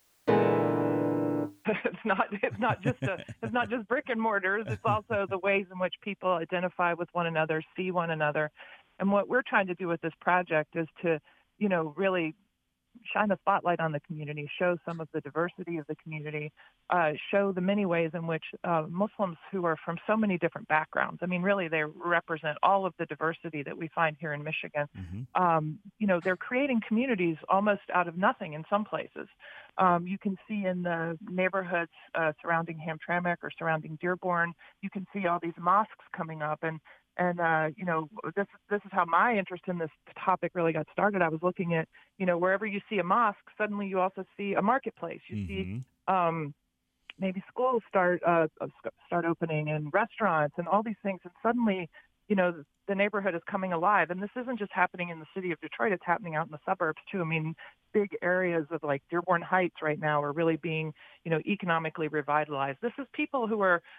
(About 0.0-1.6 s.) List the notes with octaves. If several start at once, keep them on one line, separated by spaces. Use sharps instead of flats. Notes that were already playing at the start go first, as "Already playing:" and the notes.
A#2 D3 E3 G#3 B3